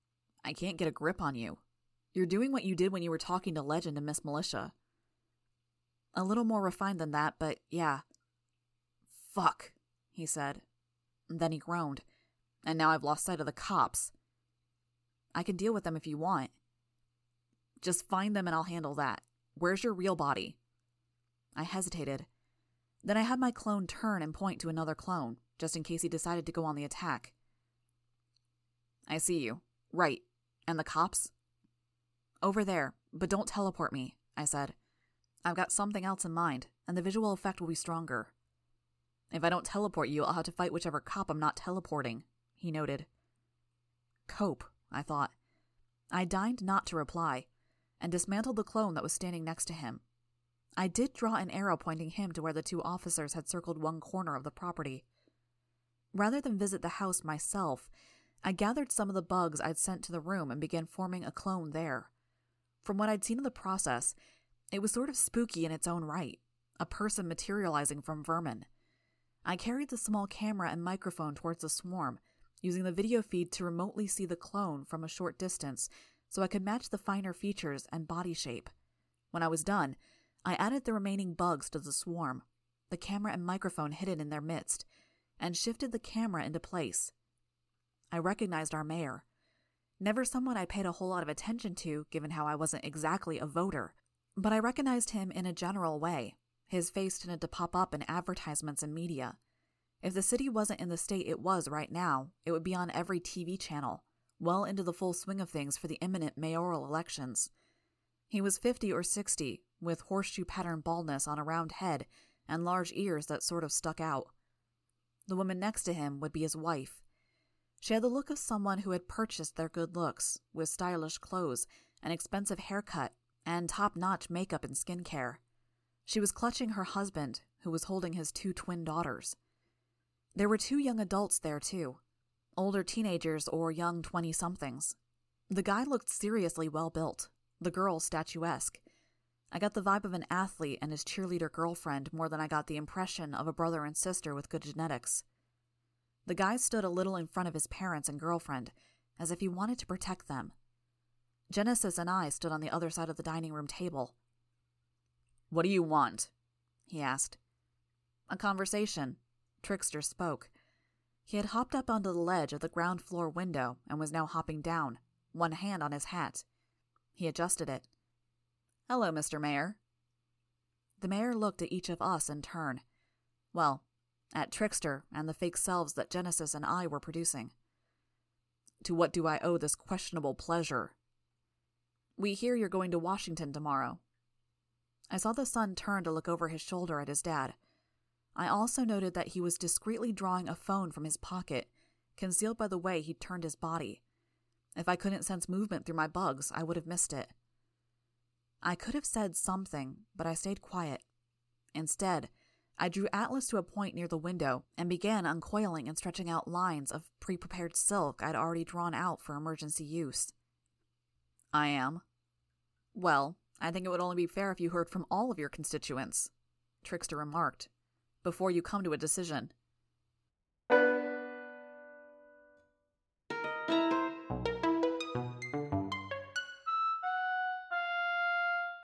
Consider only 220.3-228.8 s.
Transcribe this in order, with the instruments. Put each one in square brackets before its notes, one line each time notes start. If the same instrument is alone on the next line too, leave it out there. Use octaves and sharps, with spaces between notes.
[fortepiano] B3 D4 B4
[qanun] A#4
D#5
E4 E5 A#5
C5
[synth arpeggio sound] B1
A#4
E4
B4
D#6
B2
C7
D3
G2
C6
C#5
F#6
[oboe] E6
F#5
F5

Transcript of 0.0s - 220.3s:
I can't get a grip on you. You're doing what you did when you were talking to Legend and Miss Militia. A little more refined than that, but yeah. Fuck, he said. Then he groaned. And now I've lost sight of the cops. I can deal with them if you want. Just find them and I'll handle that. Where's your real body? I hesitated. Then I had my clone turn and point to another clone, just in case he decided to go on the attack. I see you. Right. And the cops? Over there, but don't teleport me, I said. I've got something else in mind, and the visual effect will be stronger. If I don't teleport you, I'll have to fight whichever cop I'm not teleporting, he noted. Cope, I thought. I deigned not to reply, and dismantled the clone that was standing next to him. I did draw an arrow pointing him to where the two officers had circled one corner of the property. Rather than visit the house myself, I gathered some of the bugs I'd sent to the room and began forming a clone there. From what I'd seen of the process, it was sort of spooky in its own right a person materializing from vermin. I carried the small camera and microphone towards the swarm, using the video feed to remotely see the clone from a short distance so I could match the finer features and body shape. When I was done, I added the remaining bugs to the swarm, the camera and microphone hidden in their midst, and shifted the camera into place. I recognized our mayor. Never someone I paid a whole lot of attention to, given how I wasn't exactly a voter, but I recognized him in a general way. His face tended to pop up in advertisements and media. If the city wasn't in the state it was right now, it would be on every TV channel, well into the full swing of things for the imminent mayoral elections. He was 50 or 60, with horseshoe pattern baldness on a round head and large ears that sort of stuck out. The woman next to him would be his wife. She had the look of someone who had purchased their good looks, with stylish clothes, an expensive haircut, and top notch makeup and skincare. She was clutching her husband, who was holding his two twin daughters. There were two young adults there, too older teenagers or young 20 somethings. The guy looked seriously well built, the girl statuesque. I got the vibe of an athlete and his cheerleader girlfriend more than I got the impression of a brother and sister with good genetics. The guy stood a little in front of his parents and girlfriend, as if he wanted to protect them. Genesis and I stood on the other side of the dining room table. What do you want? he asked. A conversation. Trickster spoke. He had hopped up onto the ledge of the ground floor window and was now hopping down, one hand on his hat. He adjusted it. Hello, Mr. Mayor. The mayor looked at each of us in turn. Well, at Trickster and the fake selves that Genesis and I were producing. To what do I owe this questionable pleasure? We hear you're going to Washington tomorrow. I saw the son turn to look over his shoulder at his dad. I also noted that he was discreetly drawing a phone from his pocket, concealed by the way he turned his body. If I couldn't sense movement through my bugs, I would have missed it. I could have said something, but I stayed quiet. Instead, I drew Atlas to a point near the window and began uncoiling and stretching out lines of pre prepared silk I'd already drawn out for emergency use. I am. Well, I think it would only be fair if you heard from all of your constituents, Trickster remarked. before you come to a decision.